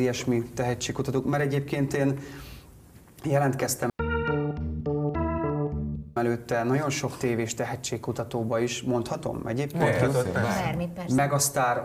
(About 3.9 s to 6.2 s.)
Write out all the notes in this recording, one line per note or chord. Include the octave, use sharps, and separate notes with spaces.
D#2 A#4
D3
D#2
D3
D#2 E4
D3
D2